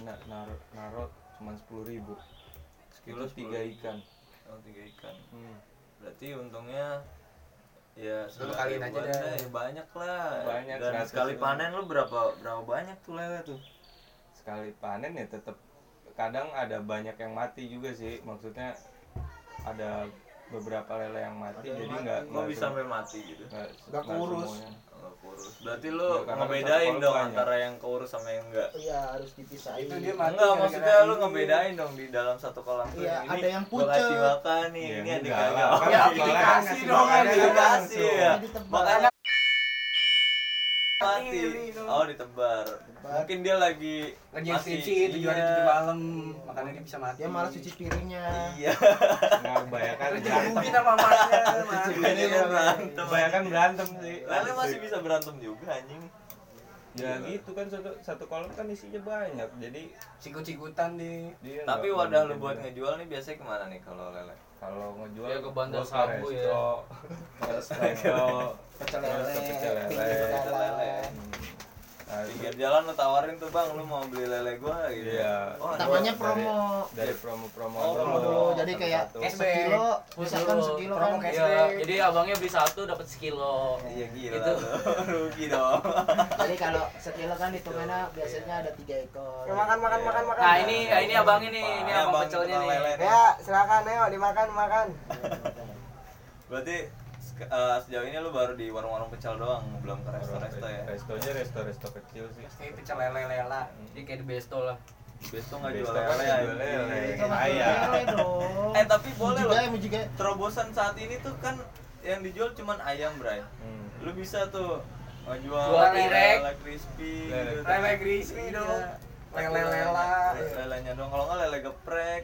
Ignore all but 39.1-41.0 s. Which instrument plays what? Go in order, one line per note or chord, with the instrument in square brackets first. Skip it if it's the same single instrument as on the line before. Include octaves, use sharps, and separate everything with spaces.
[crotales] A6 A#6 C#7 D7 F#7
C#7 D7 F#7 G7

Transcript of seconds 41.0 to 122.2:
mati. Oh, ditebar. Mungkin dia lagi Lagi masih- skripsi tujuan iya. tujuh malam, makanya dia bisa mati. dia malas cuci piringnya Iya. nggak kebanyakan berantem mungkin sama mamanya. Iya, berantem. kebanyakan berantem sih Lele masih bisa berantem juga anjing. ya gitu kan satu satu kolam kan isinya banyak jadi Sikut-sikutan di dia Tapi wadah lu buat ngejual nih biasanya ke mana nih kalau lele? kalau ngejual Ya, ke Bandar Sabu ya. ke resto pecel lele ke pecel lele jalan. Nah, Pinggir jalan lu tawarin tuh bang, lu mau beli lele gua gitu. Iya. Oh, Namanya dari- promo dari promo-promo Oh, promo dulu jadi kayak. Cashback. sekilo misalkan sekilo Promo kan cash. Iya, jadi abangnya beli satu dapat sekilo. Iya gila Itu. lu. Rugi dong. jadi kalau sekilo kan hitungannya biasanya ada tiga ekor Makan makan Iya. makan makan. Nah, ini ini abang ini, ini Ini abang pecelnya nih. Ya, silakan ayo dimakan makan. Berarti eh, sejauh ini lu baru di warung-warung pecel doang, belum ke resto-resto ya? Restonya resto-resto kecil sih. kayak pecel lele lela. Jadi kayak di besto lah. Besto nggak Besto jual lele. nggak jual anjing. lele. Lele dong Eh tapi boleh loh. Terobosan saat ini tuh kan yang dijual cuman ayam bray Hmm. lu bisa tuh ngejual Jual tirek. lele crispy Lele. gitu. Lele crispy Iya. dong. Lele lela. lelenya- lelenya dong kalau nggak lele geprek